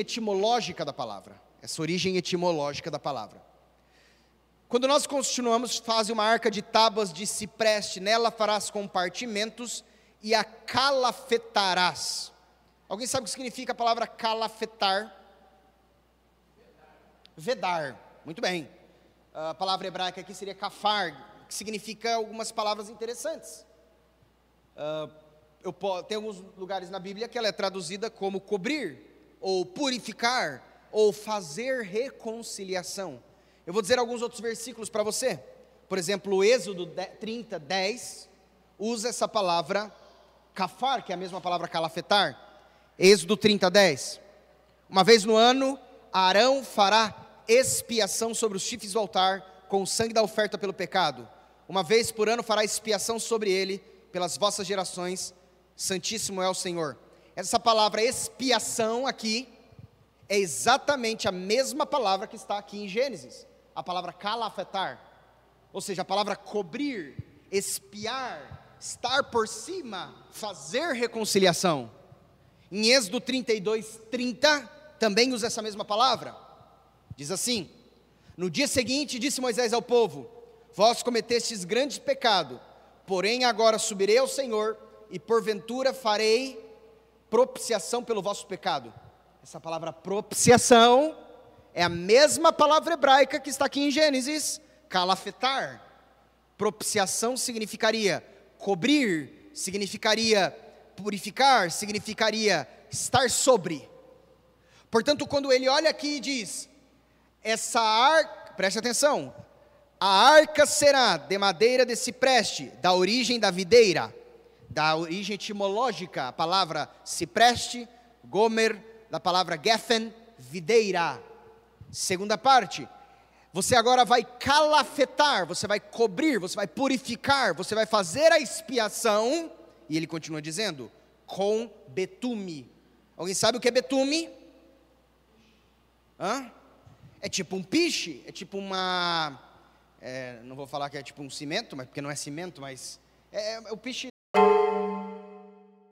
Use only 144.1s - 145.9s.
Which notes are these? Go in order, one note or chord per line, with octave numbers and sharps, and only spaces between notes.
G3 G#4 A4 F#5 A5 C6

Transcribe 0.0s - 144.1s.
etimológica da palavra. Essa origem etimológica da palavra. Quando nós continuamos, faz uma arca de tábuas de cipreste, nela farás compartimentos e a calafetarás. Alguém sabe o que significa a palavra calafetar? Vedar. Muito bem. A palavra hebraica aqui seria kafar, que significa algumas palavras interessantes. Uh, eu, tem alguns lugares na Bíblia que ela é traduzida como cobrir, ou purificar, ou fazer reconciliação. Eu vou dizer alguns outros versículos para você. Por exemplo, o Êxodo 30, 10, usa essa palavra kafar, que é a mesma palavra calafetar. Êxodo 30, 10. Uma vez no ano, Arão fará expiação sobre os chifres do altar com o sangue da oferta pelo pecado. Uma vez por ano fará expiação sobre ele pelas vossas gerações. Santíssimo é o Senhor. Essa palavra expiação aqui é exatamente a mesma palavra que está aqui em Gênesis, a palavra calafetar, ou seja, a palavra cobrir, espiar, estar por cima, fazer reconciliação. Em Êxodo 32, 30, também usa essa mesma palavra. Diz assim: No dia seguinte, disse Moisés ao povo: Vós cometestes grande pecado, porém agora subirei ao Senhor, e porventura farei propiciação pelo vosso pecado. Essa palavra propiciação é a mesma palavra hebraica que está aqui em Gênesis, calafetar. Propiciação significaria cobrir, significaria purificar, significaria estar sobre. Portanto, quando ele olha aqui e diz: essa arca, preste atenção, a arca será de madeira de cipreste, da origem da videira da origem etimológica, a palavra cipreste, gomer, da palavra geffen, videira. Segunda parte, você agora vai calafetar, você vai cobrir, você vai purificar, você vai fazer a expiação, e ele continua dizendo, com betume. Alguém sabe o que é betume? Hã? É tipo um piche, é tipo uma. É, não vou falar que é tipo um cimento, mas porque não é cimento, mas é, o piche